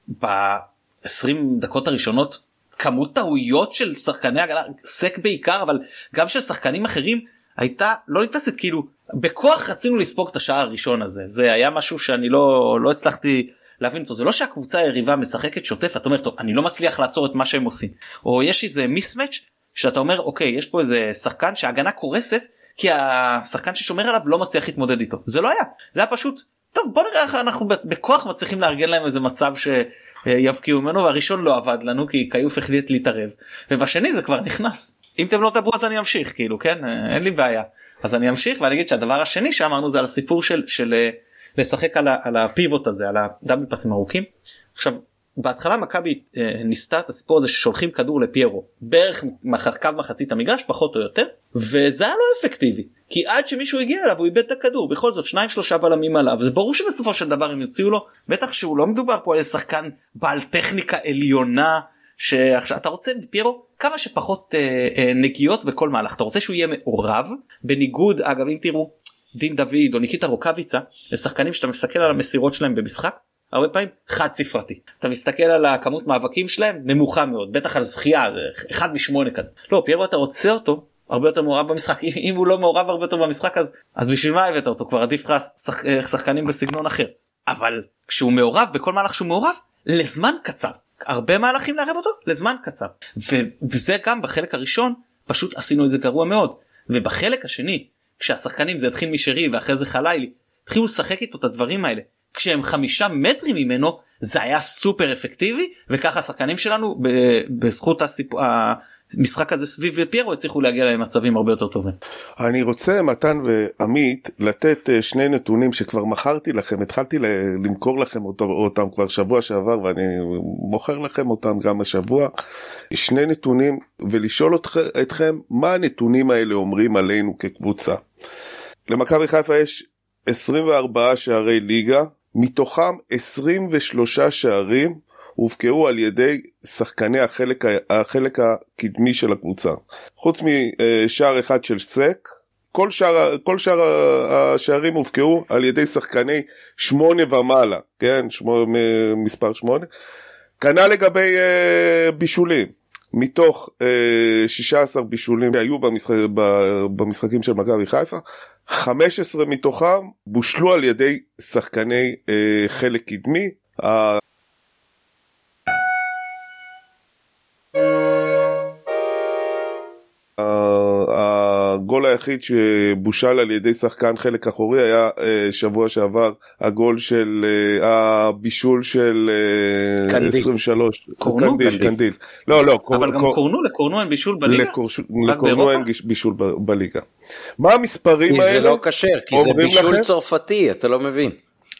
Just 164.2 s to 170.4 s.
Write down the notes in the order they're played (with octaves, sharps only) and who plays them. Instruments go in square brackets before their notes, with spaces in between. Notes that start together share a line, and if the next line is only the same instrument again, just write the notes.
[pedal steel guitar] F#5
[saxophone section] D#3 C#5
F4 G4 G#4 A#4 C#5 D#5